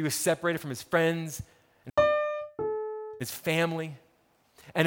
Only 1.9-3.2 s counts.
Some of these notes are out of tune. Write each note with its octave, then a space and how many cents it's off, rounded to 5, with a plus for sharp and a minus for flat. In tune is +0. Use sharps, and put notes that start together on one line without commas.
D5 +30
A4 -35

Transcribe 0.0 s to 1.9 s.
was separated from his friends and